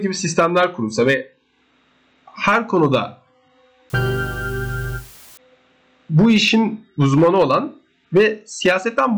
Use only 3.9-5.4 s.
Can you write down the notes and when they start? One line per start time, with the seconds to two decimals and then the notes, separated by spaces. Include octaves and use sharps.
3.93 G1 B2 G4 F6 G6